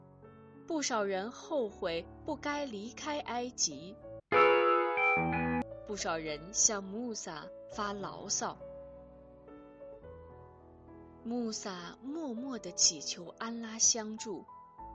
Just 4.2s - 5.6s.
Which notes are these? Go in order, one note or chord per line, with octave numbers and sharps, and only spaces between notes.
F4 G#4 A#4 B4 C#5 E6
G5
E2
B3 G#5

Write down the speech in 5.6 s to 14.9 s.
不少人向穆萨发牢骚。穆萨默默地祈求安拉相助，